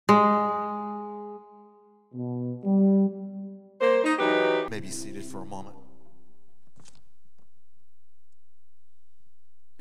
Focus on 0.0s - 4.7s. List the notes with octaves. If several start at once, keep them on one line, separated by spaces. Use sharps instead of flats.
G#3
B2
G3
A#3 C5
D#4
E3 F#3 D#4 G4 B4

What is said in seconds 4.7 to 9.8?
may be seated for a moment. Let